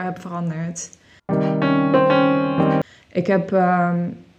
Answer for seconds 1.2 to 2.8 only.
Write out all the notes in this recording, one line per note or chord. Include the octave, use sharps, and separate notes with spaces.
C3 D#3 G3
C#4
C4
C#4
D#3 G3 C4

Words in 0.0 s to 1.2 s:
heb veranderd.